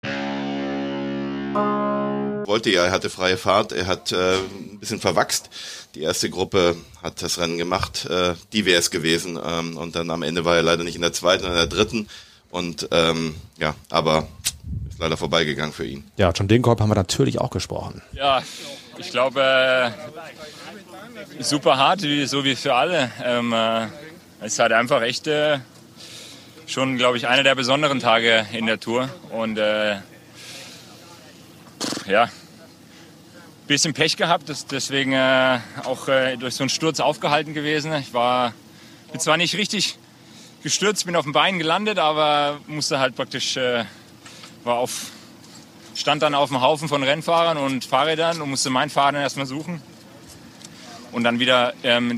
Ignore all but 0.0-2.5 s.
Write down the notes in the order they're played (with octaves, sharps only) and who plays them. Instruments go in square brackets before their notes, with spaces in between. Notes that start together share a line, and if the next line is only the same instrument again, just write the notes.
[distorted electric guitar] C#2
[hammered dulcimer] G#3